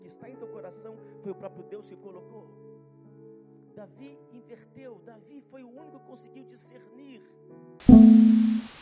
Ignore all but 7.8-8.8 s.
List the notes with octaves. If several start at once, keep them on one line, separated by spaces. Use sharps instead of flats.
A3 B3